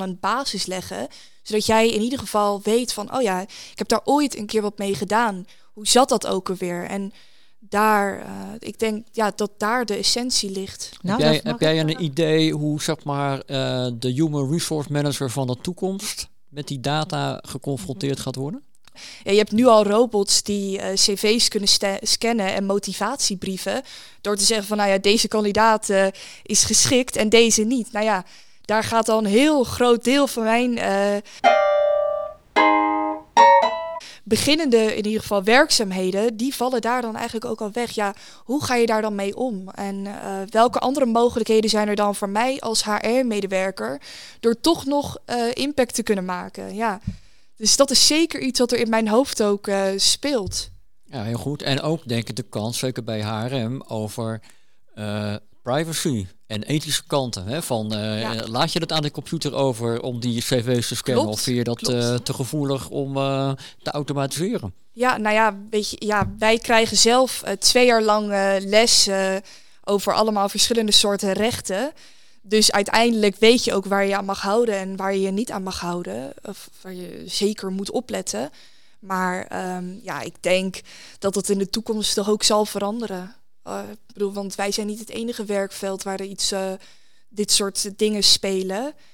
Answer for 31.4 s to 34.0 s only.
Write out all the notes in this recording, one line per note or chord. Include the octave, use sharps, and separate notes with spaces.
D5 D#5 F5 G5
D#4 G#4 C5 B5
C#5 A5 A#5
E5 B5